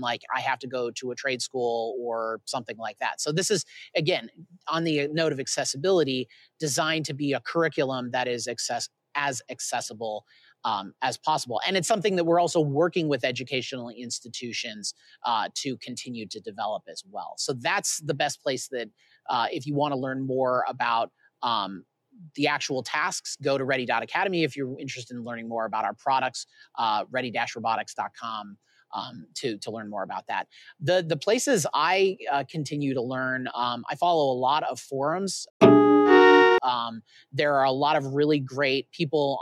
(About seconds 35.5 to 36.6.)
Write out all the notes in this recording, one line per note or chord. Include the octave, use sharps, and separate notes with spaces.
B2 G3 A3 D4 G#4
F#4 A#4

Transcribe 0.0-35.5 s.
like i have to go to a trade school or something like that. So this is again on the note of accessibility designed to be a curriculum that is access as accessible um, as possible. And it's something that we're also working with educational institutions uh, to continue to develop as well. So that's the best place that uh, if you want to learn more about um, the actual tasks, go to ready.academy. If you're interested in learning more about our products, uh, ready-robotics.com um, to to learn more about that. The the places I uh, continue to learn, um, I follow a lot of forums.